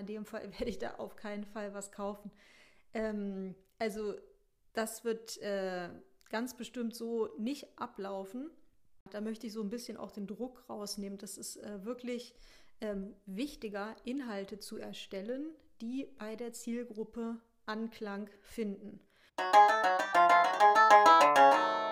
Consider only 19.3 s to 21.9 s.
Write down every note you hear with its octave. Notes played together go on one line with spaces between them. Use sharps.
F#3 F#4
G#3 G#4
A3 A4
F#3 F#4
G3 G4
F3 F4
E3 F3 A3 F4
F#3 F#4
G4
G#3 G#4
A3 A4
G#3 G#4
E3 E4
D3 D4
C#3 C#4
C3 D#3 F#3 A3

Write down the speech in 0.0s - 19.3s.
In dem Fall werde ich da auf keinen Fall was kaufen. Ähm, also das wird äh, ganz bestimmt so nicht ablaufen. Da möchte ich so ein bisschen auch den Druck rausnehmen. Das ist äh, wirklich ähm, wichtiger, Inhalte zu erstellen, die bei der Zielgruppe Anklang finden.